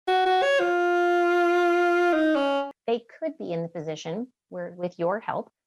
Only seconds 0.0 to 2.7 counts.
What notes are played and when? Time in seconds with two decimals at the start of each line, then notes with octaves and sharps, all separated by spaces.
0.08 F#4
0.25 F#4
0.42 C#5
0.60 F4
2.12 D#4
2.36 C#4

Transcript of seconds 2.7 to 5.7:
They could be in the position where with your help